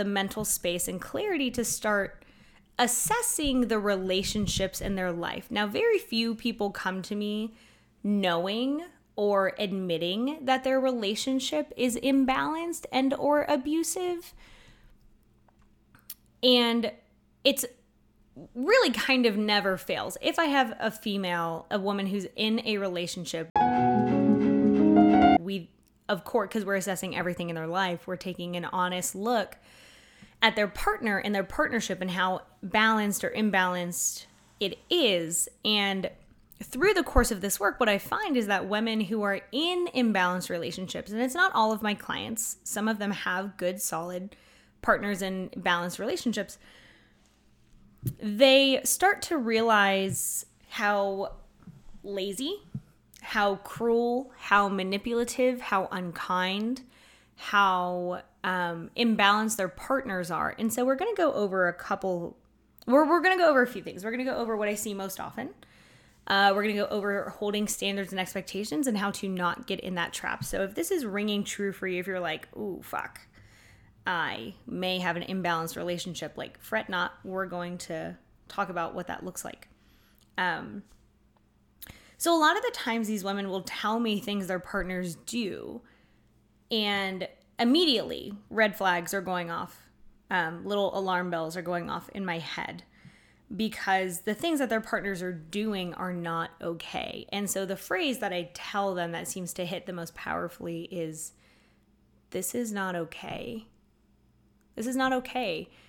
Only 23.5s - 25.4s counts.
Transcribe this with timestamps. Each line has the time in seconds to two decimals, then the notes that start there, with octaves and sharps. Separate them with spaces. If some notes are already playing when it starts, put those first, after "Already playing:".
23.56 G#5
23.61 B3 F#5
23.77 B2
23.94 G#3
24.11 C#4
24.28 G#3
24.45 C#4
24.63 G#3
24.80 D#4
24.96 G#3 F5
25.13 C#4 F#5
25.22 F5